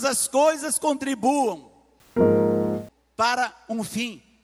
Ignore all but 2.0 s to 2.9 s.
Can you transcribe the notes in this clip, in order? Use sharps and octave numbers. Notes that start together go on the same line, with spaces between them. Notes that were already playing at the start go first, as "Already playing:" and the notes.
G#2 F3 A#3 A#4